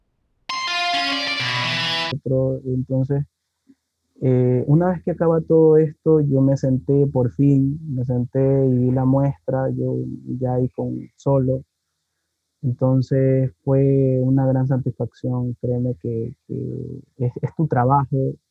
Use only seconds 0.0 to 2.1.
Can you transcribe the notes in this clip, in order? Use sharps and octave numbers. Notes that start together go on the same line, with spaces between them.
C6
F4
C#4
D5
D5
B2
E3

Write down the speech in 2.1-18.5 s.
otro. Entonces, eh, una vez que acaba todo esto, yo me senté por fin, me senté y vi la muestra, yo ya ahí con solo. Entonces fue una gran satisfacción, créeme que, es, tu trabajo,